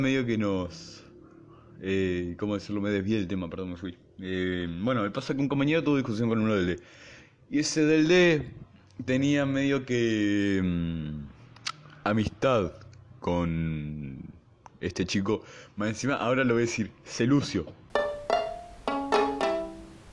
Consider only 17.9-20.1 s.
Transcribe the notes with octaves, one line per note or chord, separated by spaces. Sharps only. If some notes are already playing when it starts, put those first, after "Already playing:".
D5
E5 F5
C#4
C#4 G#4 A4
G3 E4